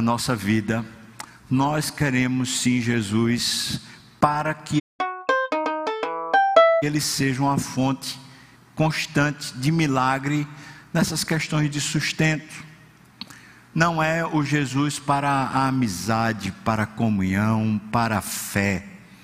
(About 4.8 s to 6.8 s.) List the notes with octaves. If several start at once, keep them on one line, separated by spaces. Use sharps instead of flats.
F#4
C5
D#4
D#4
A4
E3
G5
E5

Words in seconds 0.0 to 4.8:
nossa vida, nós queremos sim Jesus para que